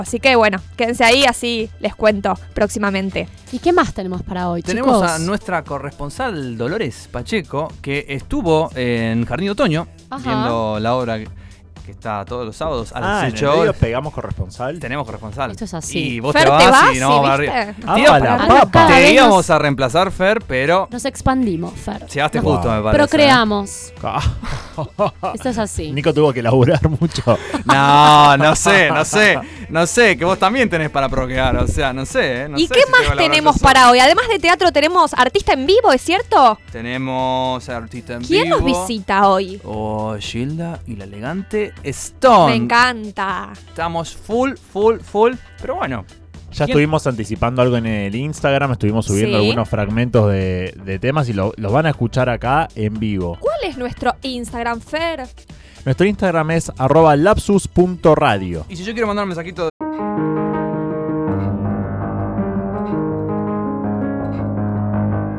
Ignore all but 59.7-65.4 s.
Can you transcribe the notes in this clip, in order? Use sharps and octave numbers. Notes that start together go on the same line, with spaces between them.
D#4
G#3
D#3
G#3
D#4
D#3
D#3
D#3
G2
G#1
G#1
G#1
G#1
G#1
G3
G3
G#3
D#3
G#2
G#3
G#3
C#4
G#2
C#4
G#1
G#1
G#2
G#2
G#1
G#1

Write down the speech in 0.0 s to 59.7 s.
Así que bueno, quédense ahí, así les cuento próximamente. ¿Y qué más tenemos para hoy, Tenemos chicos? a nuestra corresponsal Dolores Pacheco, que estuvo en Jardín de Otoño, Ajá. viendo la obra que, está todos los sábados a las Ah, en el 18 medio pegamos corresponsal. Tenemos corresponsal. Esto es así. Y vos Fer, te vas, y no ¿viste? Ah, Te iba- la papa. Te íbamos nos- a reemplazar, Fer, pero Nos expandimos, Fer. llegaste Wow. justo, me parece. ¿eh? Procreamos. Ah, Esto es así. Nico tuvo que laburar mucho. No, no sé, no sé. No sé, que vos también tenés para procrear. O sea, no sé. ¿eh? No ¿Y sé qué si más tenemos para hoy? Además de teatro tenemos artista en vivo, ¿es cierto? Tenemos artista en ¿Quién nos vivo. visita hoy? Oh, Gilda y la elegante Stone. Me encanta. Estamos full, full, full. Pero bueno, Ya ¿Quién? estuvimos anticipando algo en el Instagram, estuvimos subiendo Sí. algunos fragmentos de, de temas y lo- los van a escuchar acá en vivo. ¿Cuál es nuestro Instagram, Fer? Nuestro Instagram es arroba lapsus.radio. y si yo quiero mandar un mensajito